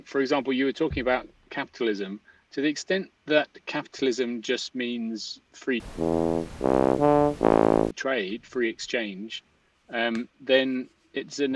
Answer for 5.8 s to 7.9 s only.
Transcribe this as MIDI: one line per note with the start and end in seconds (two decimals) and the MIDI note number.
5.98 6.40 40
6.61 6.93 36
6.99 7.28 50
7.41 7.87 33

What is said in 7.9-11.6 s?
trade, free exchange, um, then it's an